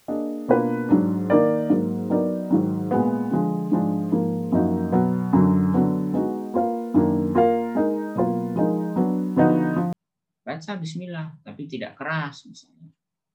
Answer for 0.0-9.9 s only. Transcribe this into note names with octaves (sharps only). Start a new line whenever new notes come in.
A#3 D4 G#4 D#5
B2 A#3 D4 F4 B4
G#2 F#3 D4
D#3 A#3 D#4 A#4 D5
G#2 F#3 A#3
F#3 B3 D#4 A#4 D5
G#2 D#3 F#3
A#2 G#3 B3
D3 F3 G#3
G#2 F3 G#3 D4
G#2 F3 A#3
F#2 F3 A#3 D#4 F#4
B2 F#3 B3
F#2 D3 F#3
D3 F#3 B3 D4
G#3 B3 D#4 F#4
A#3 F4 B4 F5
F#2 D#3 A#3 D4
A#3 F4 A#4 F5
G#3 D#4 A#4
B2 F#3 A#3 F4 B4
F3 G#3 D#4 A#4
F#3 B3 D4
D3 F3 B3 D#4 F#4
F3